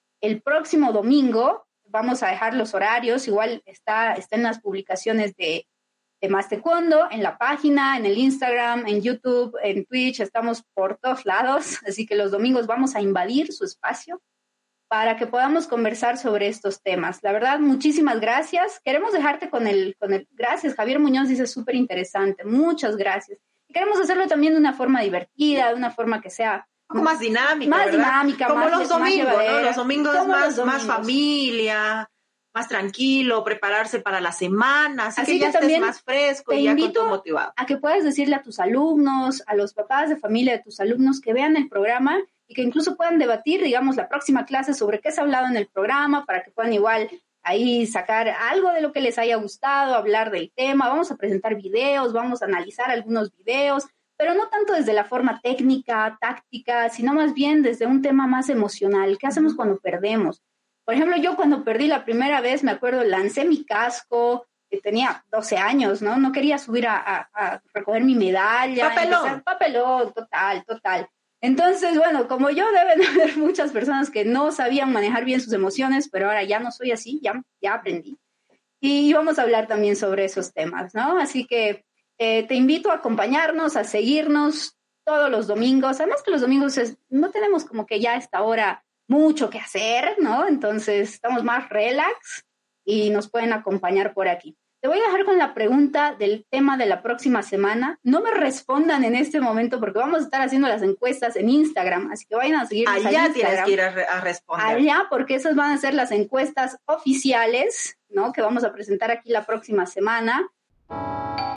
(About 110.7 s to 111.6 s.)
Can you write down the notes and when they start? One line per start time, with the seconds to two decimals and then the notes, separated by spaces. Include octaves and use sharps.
110.90 E1 A1 G2 C#4 E4
111.38 G5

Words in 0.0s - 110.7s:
El próximo domingo vamos a dejar los horarios, igual está, está en las publicaciones de, de Más en la página, en el Instagram, en YouTube, en Twitch, estamos por todos lados, así que los domingos vamos a invadir su espacio para que podamos conversar sobre estos temas. La verdad, muchísimas gracias. Queremos dejarte con el, con el gracias. Javier Muñoz dice súper interesante. Muchas gracias. Y queremos hacerlo también de una forma divertida, de una forma que sea más dinámica. Más dinámica, Como los domingos, ¿no? Los domingos más, más familia, más tranquilo, prepararse para la semana, así, que ya estés más fresco y ya con motivado. A que puedas decirle a tus alumnos, a los papás de familia de tus alumnos que vean el programa y que incluso puedan debatir, digamos, la próxima clase sobre qué se ha hablado en el programa para que puedan igual ahí sacar algo de lo que les haya gustado, hablar del tema. Vamos a presentar videos, vamos a analizar algunos videos, pero no tanto desde la forma técnica, táctica, sino más bien desde un tema más emocional. ¿Qué hacemos cuando perdemos? Por ejemplo, yo cuando perdí la primera vez, me acuerdo, lancé mi casco, que tenía 12 años, ¿no? No quería subir a, a recoger mi medalla. Papelón. papelón, total, total. Entonces, bueno, como yo deben haber muchas personas que no sabían manejar bien sus emociones, pero ahora ya no soy así, ya, ya aprendí. Y vamos a hablar también sobre esos temas, ¿no? Así que eh, te invito a acompañarnos, a seguirnos todos los domingos. Además que los domingos no tenemos como que ya a esta hora mucho que hacer, ¿no? Entonces estamos más relax y nos pueden acompañar por aquí. Te voy a dejar con la pregunta del tema de la próxima semana. No me respondan en este momento porque vamos a estar haciendo las encuestas en Instagram, así que vayan a seguir. Allá tienes que ir a, responder. Allá, porque esas van a ser las encuestas oficiales, ¿no? Que vamos a presentar aquí la próxima semana